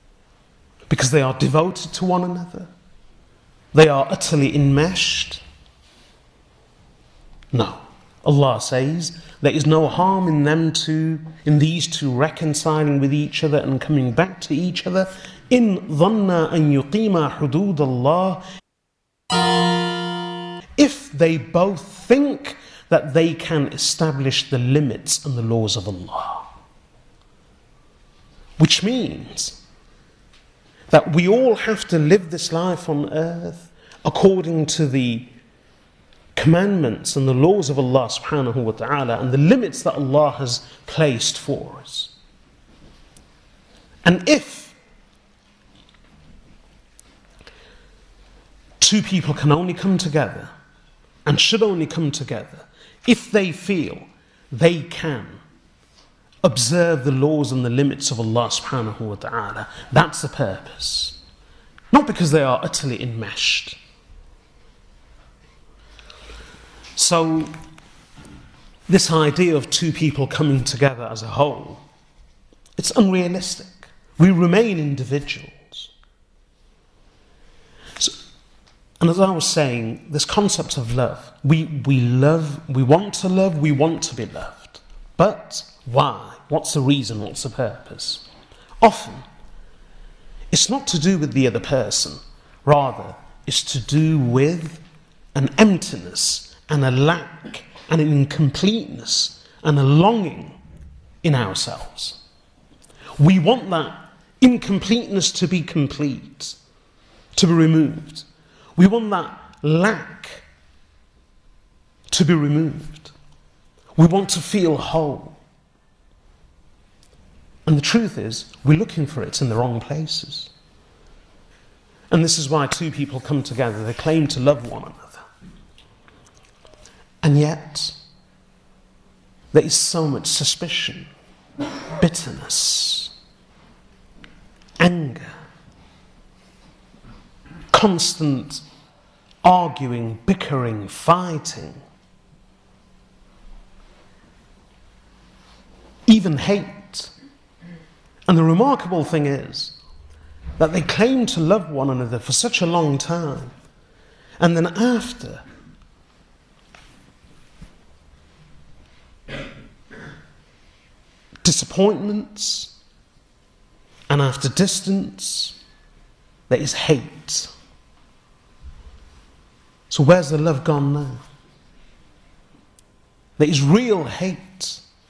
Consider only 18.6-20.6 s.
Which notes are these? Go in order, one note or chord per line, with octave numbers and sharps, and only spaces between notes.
F3 F4 A#4 F#5 B5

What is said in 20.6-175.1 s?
if they both think that they can establish the limits and the laws of Allah. Which means that we all have to live this life on earth according to the commandments and the laws of Allah subhanahu wa ta'ala and the limits that Allah has placed for us. And if two people can only come together and should only come together if they feel they can observe the laws and the limits of Allah subhanahu wa ta'ala, that's the purpose. Not because they are utterly enmeshed So, this idea of two people coming together as a whole, it's unrealistic. We remain individuals. So, and as I was saying, this concept of love, we, we love, we want to love, we want to be loved. But why? What's the reason? What's the purpose? Often, it's not to do with the other person, rather, it's to do with an emptiness and a lack and an incompleteness and a longing in ourselves. We want that incompleteness to be complete, to be removed. We want that lack to be removed. We want to feel whole. And the truth is, we're looking for it in the wrong places. And this is why two people come together, they claim to love one another. And yet, there is so much suspicion, bitterness, anger, constant arguing, bickering, fighting, even hate. And the remarkable thing is that they claim to love one another for such a long time, and then after, disappointments, and after distance, there is hate. So, where's the love gone now? There is real hate